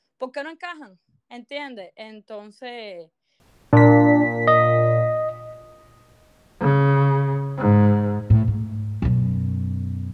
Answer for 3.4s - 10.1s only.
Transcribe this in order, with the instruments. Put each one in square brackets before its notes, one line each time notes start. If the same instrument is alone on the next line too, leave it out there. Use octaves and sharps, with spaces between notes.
[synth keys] A#2 B6 [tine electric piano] D4
[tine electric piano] D#5
[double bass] C#3
G#2
[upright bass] A2
G#2
F#2 B2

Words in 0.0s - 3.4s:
porque no encajan, ¿entiendes? Entonces,